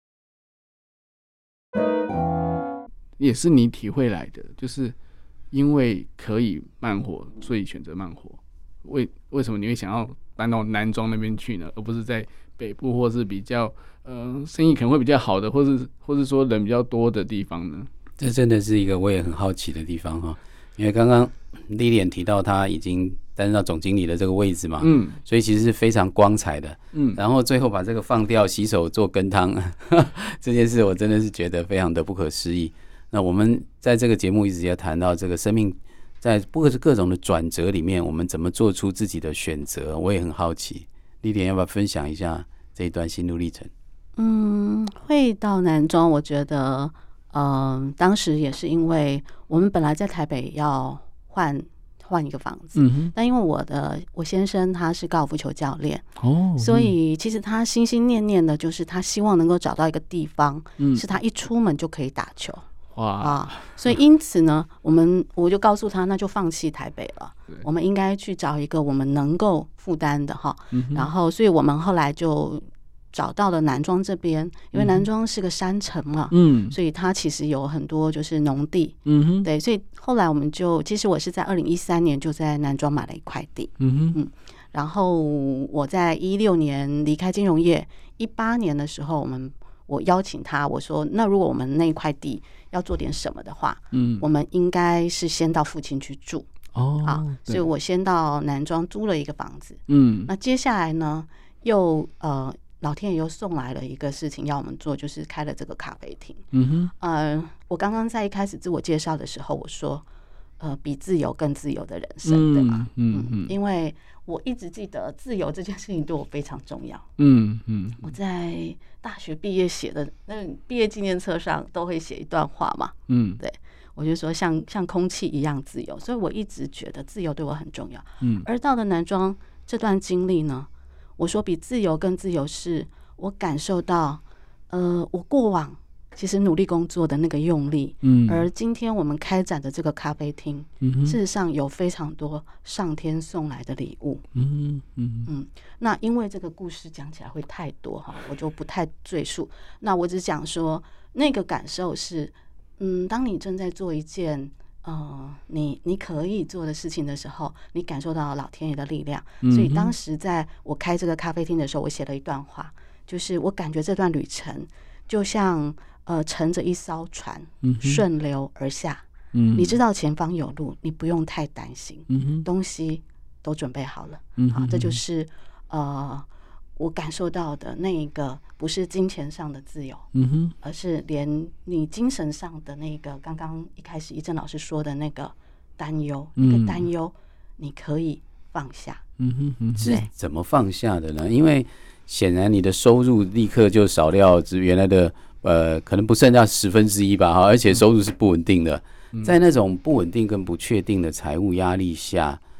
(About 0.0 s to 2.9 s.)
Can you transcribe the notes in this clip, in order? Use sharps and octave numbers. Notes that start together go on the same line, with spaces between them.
A3 D#4 A#4 B4 C#5 D#5
E2 B3 C#4 F5 G5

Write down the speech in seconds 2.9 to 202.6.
也是你体会来的，就是因为可以慢活，所以选择慢活。为为什么你会想要搬到南庄那边去呢？而不是在北部或是比较呃生意可能会比较好的，或是或是说人比较多的地方呢？这真的是一个我也很好奇的地方哈，因为刚刚 Lilian 提到他已经担任到总经理的这个位置嘛，嗯，所以其实是非常光彩的，嗯，然后最后把这个放掉，洗手做羹汤 这件事，我真的是觉得非常的不可思议。那我们在这个节目一直也谈到这个生命在不管是各种的转折里面，我们怎么做出自己的选择，我也很好奇，Lilian 要不要分享一下 这一段心路历程？嗯，会到南庄，我觉得。嗯，当时也是因为我们本来在台北要换换一个房子，但因为我的我先生他是高尔夫球教练哦，所以其实他心心念念的就是他希望能够找到一个地方，嗯，是他一出门就可以打球哇。啊，所以因此呢，我们我就告诉他，那就放弃台北了，我们应该去找一个我们能够负担的哈，然后，所以我们后来就。找到了南庄这边，因为南庄是个山城嘛，嗯，所以它其实有很多就是农地，嗯哼，对，所以后来我们就，其实我是在二零一三年就在南庄买了一块地，嗯哼，嗯，然后我在一六年离开金融业，一八年的时候，我们我邀请他，我说，那如果我们那块地要做点什么的话，嗯，我们应该是先到附近去住，哦，好，所以我先到南庄租了一个房子，嗯，那接下来呢，又呃。老天爷又送来了一个事情要我们做，就是开了这个咖啡厅。嗯哼，呃，我刚刚在一开始自我介绍的时候，我说，呃，比自由更自由的人生，对吗？嗯嗯，因为我一直记得自由这件事情对我非常重要。嗯嗯，我在大学毕业写的那毕业纪念册上都会写一段话嘛。嗯，对，我就说像像空气一样自由，所以我一直觉得自由对我很重要。嗯，而到了男装这段经历呢，我说比自由更自由，是我感受到，呃，我过往其实努力工作的那个用力，嗯，而今天我们开展的这个咖啡厅，嗯，事实上有非常多上天送来的礼物，嗯嗯嗯。那因为这个故事讲起来会太多哈，我就不太赘述。那我只讲说那个感受是，嗯，当你正在做一件。呃，你你可以做的事情的时候，你感受到老天爷的力量。所以当时在我开这个咖啡厅的时候，我写了一段话，就是我感觉这段旅程就像呃乘着一艘船顺流而下。你知道前方有路，你不用太担心，东西都准备好了。好，这就是呃。我感受到的那一个不是金钱上的自由，嗯哼，而是连你精神上的那个，刚刚一开始一正老师说的那个担忧，那个担忧你可以放下，嗯哼哼，是怎么放下的呢？因为显然你的收入立刻就少掉，只原来的呃，可能不剩下十分之一吧，哈，而且收入是不稳定的，在那种不稳定跟不确定的财务压力下。